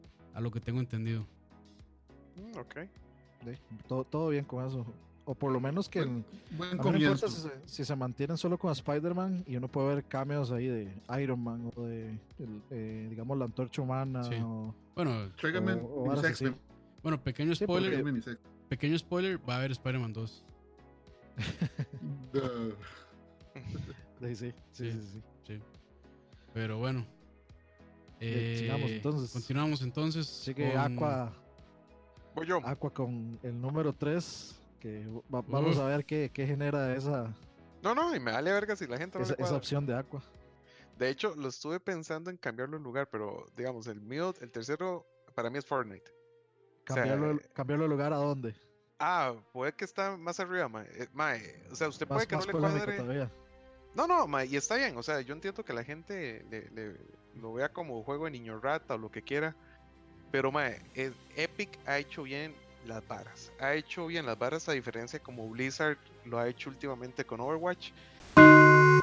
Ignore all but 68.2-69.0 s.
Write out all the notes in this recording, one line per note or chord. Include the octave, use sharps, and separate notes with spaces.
D3 D#4 F#4 C6 F#6 C7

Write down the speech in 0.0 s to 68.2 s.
A lo que tengo entendido. Mm, ok. todo, todo bien con eso. O por lo menos que. Buen, buen a mí no comienzo. importa si se, si se mantienen solo con Spider-Man y uno puede ver cameos ahí de Iron Man o de, el, eh, digamos, la antorcha humana. Sí. O, Bueno, o- o. X-Men. bueno, pequeño Sí, spoiler, pequeño spoiler, va a haber Spider-Man 2. Sí, sí, sí, Sí. sí, sí. Sí. Pero bueno. Sigamos, Eh, entonces. Continuamos entonces. Sigue con- Aqua, Voy yo. Aqua con el número 3. Que va- vamos Uf. a ver qué, qué genera esa, No, no, y me vale verga si la gente no esa, le esa cuadra. opción de Aqua. De hecho, lo estuve pensando en cambiarlo en lugar, pero digamos, el mío, el tercero, para mí es Fortnite. O sea, Cambiarlo, eh, cambiarlo de lugar a dónde. Ah, puede que está más arriba, mae. Eh, mae, O sea, usted puede que no le cuadre. todavía. No, no, mae, y está bien. O sea, yo entiendo que la gente le, le- lo vea como juego de niño rata o lo que quiera. Pero, mae, eh, Epic ha hecho bien las varas. Ha hecho bien las varas a diferencia como Blizzard lo ha hecho últimamente con Overwatch.